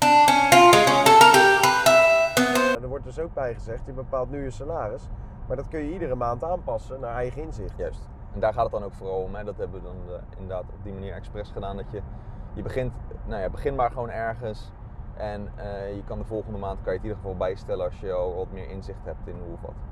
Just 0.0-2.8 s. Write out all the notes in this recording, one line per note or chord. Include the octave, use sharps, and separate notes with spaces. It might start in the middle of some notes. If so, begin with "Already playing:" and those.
D4
C#4
F4
G#3
C#4
A4
A#4
G4
B4
E5
B3
C5